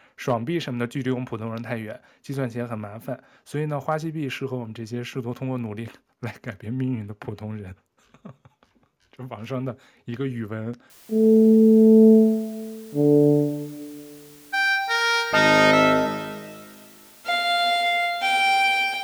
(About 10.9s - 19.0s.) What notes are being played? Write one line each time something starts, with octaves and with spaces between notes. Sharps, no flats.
A3
D3
G5
A#4
G#1 D#4 D#5 A5 F6
E5
F5
G5